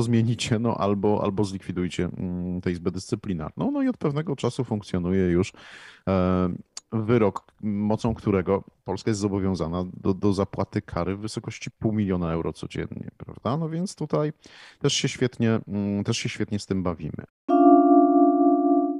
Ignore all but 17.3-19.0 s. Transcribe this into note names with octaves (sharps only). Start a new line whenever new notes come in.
C#4 D4 F4 E5 F5 D6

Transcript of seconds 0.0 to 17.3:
zmienicie, no albo, albo zlikwidujcie mm, tę Izbę Dyscyplinarną. No i od pewnego czasu funkcjonuje już e, wyrok, mocą którego Polska jest zobowiązana do, do zapłaty kary w wysokości pół miliona euro codziennie, prawda? No więc tutaj też się świetnie, mm, też się świetnie z tym bawimy.